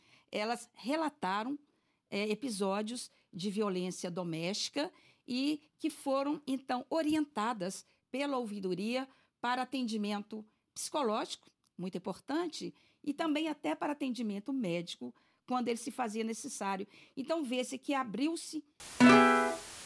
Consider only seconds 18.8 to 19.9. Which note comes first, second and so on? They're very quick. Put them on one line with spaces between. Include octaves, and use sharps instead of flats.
B3 E4 E5 G4 G#4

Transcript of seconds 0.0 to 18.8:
elas relataram é, episódios de violência doméstica e que foram, então, orientadas pela ouvidoria para atendimento psicológico, muito importante, e também até para atendimento médico, quando ele se fazia necessário. Então, vê-se que abriu-se